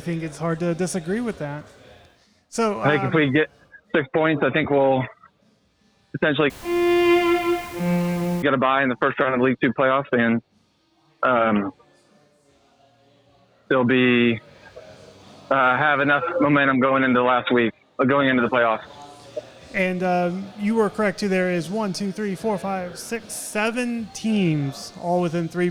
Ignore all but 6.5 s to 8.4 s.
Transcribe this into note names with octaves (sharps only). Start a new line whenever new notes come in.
F4
F3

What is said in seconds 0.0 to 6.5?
think it's hard to disagree with that. So, I think um, if we get six points, I think we'll potentially